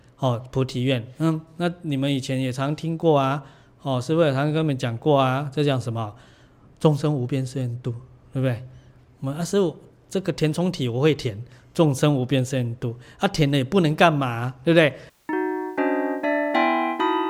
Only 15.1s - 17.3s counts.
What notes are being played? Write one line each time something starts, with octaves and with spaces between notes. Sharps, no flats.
D#4 F#4
C#4 D4 F#4 C5 D#5
D4 D5 E5
B3 E4 E5 G5 G#5 C6
D#4 E4 F#4 A5 B5 D#6